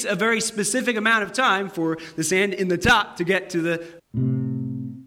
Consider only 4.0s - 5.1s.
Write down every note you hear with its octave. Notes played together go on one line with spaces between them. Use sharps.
A2 C3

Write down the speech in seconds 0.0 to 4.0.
a very specific amount of time for the sand in the top to get to the